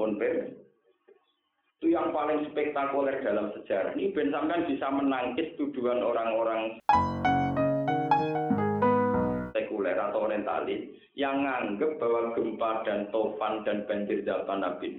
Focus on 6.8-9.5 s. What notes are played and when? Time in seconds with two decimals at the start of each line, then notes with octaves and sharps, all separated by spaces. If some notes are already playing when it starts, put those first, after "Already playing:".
6.89 G#5
6.93 F#1 B5
7.25 C#3 F#5
7.56 C#3 D#5
7.88 D#3 F#5
8.11 G#5
8.19 D#3
8.35 F#5
8.50 G#2
8.58 G#4
8.82 B3 B4
9.14 B1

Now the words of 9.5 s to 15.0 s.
sekuler atau orientalis yang menganggap bahwa gempa dan tofan dan banjir zaman Nabi